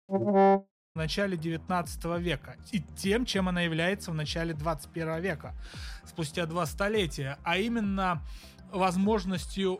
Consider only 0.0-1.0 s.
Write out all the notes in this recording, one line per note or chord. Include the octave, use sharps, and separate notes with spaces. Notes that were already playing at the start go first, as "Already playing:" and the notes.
G3
A#2
G#3
G3